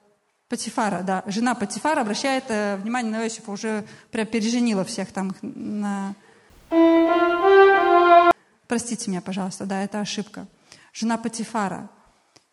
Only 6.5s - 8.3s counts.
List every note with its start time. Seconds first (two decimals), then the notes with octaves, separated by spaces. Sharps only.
6.72 E4
7.07 F4
7.43 G4
7.77 F4